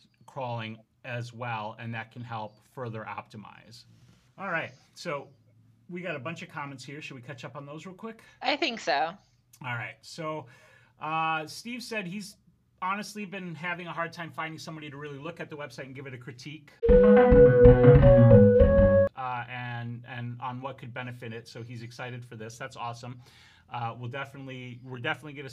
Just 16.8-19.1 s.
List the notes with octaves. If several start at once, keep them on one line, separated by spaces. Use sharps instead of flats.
A#4
G3 B4
G#3
B3
C#3
B2
B2
C#3
C#3
B2 C#5
A#2
G#2 B4
B4
E2 C#5
G2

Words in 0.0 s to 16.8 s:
crawling as well, and that can help further optimize. All right, so we got a bunch of comments here. Should we catch up on those real quick? I think so. All right. So uh, Steve said he's honestly been having a hard time finding somebody to really look at the website and give it a critique